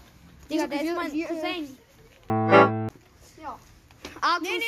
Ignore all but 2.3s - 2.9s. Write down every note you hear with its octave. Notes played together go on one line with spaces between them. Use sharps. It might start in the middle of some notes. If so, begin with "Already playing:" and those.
Already playing: A2
E3 G3 C#4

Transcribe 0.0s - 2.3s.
Digga, Wir- der ist wir- mein wir, Cousin.